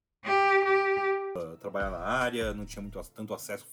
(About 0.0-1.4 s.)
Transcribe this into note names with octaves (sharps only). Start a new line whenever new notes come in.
G4
G4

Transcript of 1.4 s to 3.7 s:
a trabalhar na área, não tinha muito, tanto acesso